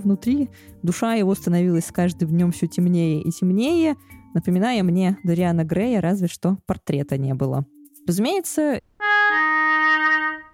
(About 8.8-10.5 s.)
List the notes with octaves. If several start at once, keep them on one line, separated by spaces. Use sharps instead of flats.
G#4
D#4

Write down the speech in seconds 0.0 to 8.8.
внутри душа его становилась с каждым днем все темнее и темнее, напоминая мне Дариана Грея, разве что портрета не было. Разумеется,